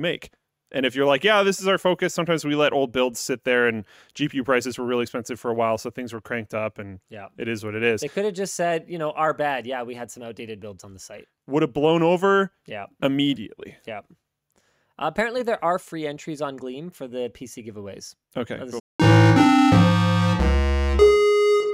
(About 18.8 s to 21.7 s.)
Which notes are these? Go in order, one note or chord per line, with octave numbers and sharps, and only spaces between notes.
A2 E3 D#4
C4 D4
G#2 F3
C#2
G#4